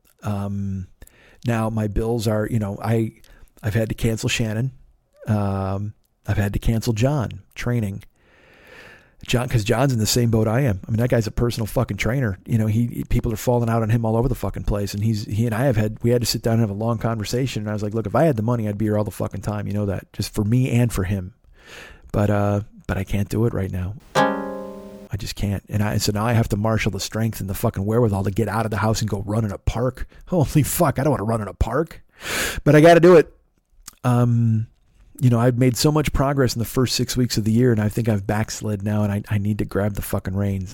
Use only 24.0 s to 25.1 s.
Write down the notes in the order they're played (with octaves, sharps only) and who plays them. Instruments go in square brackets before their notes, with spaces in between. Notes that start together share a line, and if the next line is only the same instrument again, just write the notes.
[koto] G3 G#3 C#4 [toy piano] C5 D#5 A5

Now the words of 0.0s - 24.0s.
Um, now my bills are, you know, I I've had to cancel Shannon. Um, I've had to cancel John training. John, because John's in the same boat I am. I mean, that guy's a personal fucking trainer. You know, he people are falling out on him all over the fucking place, and he's he and I have had we had to sit down and have a long conversation. And I was like, look, if I had the money, I'd be here all the fucking time. You know that, just for me and for him. But uh, but I can't do it right now.